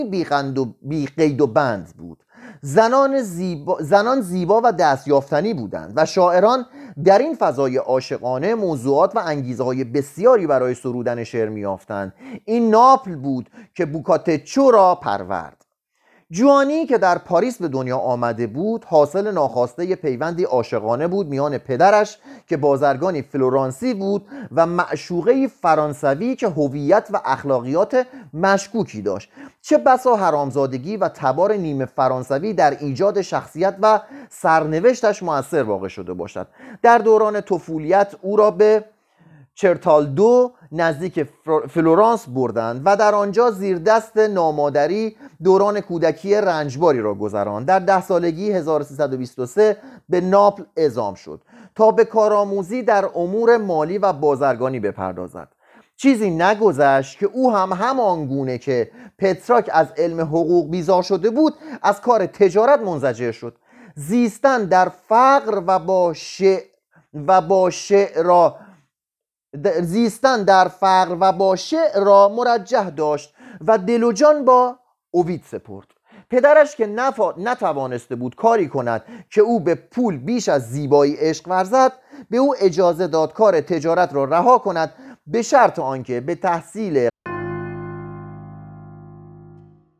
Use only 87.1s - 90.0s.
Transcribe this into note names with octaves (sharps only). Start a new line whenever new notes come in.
G#1 F4 C6 F#6 A6 D#7